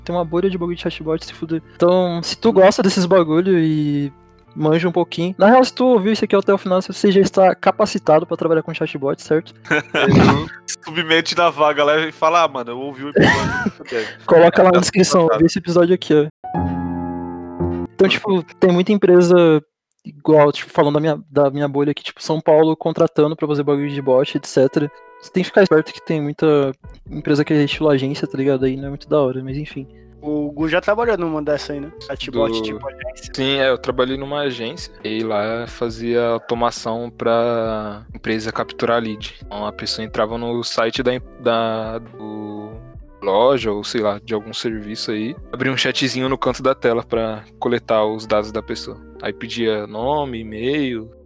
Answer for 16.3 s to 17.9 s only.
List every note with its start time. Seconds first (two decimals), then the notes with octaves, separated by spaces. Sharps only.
16.44 F#5
16.54 F2 C#3 F3 G#5
17.59 F2 F3